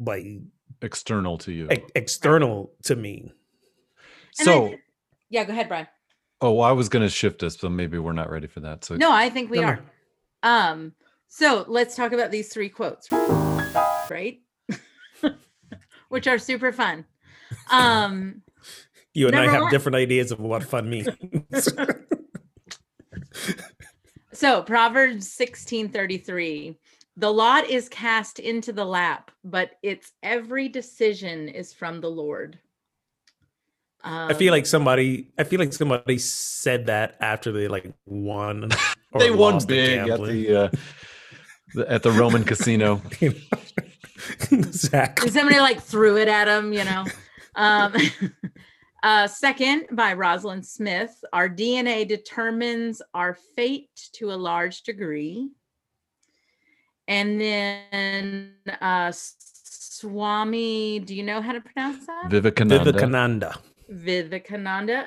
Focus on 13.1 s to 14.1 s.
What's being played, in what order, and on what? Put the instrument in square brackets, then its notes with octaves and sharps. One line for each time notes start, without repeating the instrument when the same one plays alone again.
[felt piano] E4 F4 G#4 A#4 G#5
G#1 D#2
G#6
D#5 F5 G5 G#5 B5 D#6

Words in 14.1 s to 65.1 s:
right? Which are super fun. Um you and i have one. different ideas of what fun means. So Proverbs 16:33 The lot is cast into the lap, but its every decision is from the Lord. Um, i feel like somebody i feel like somebody said that after they like won or they won lost big at the, uh, the at the roman casino exactly somebody like threw it at him, you know. Um, uh, second, by Rosalind Smith, our DNA determines our fate to a large degree. And then uh, Swami, do you know how to pronounce that? vivekananda vivekananda Vivekananda,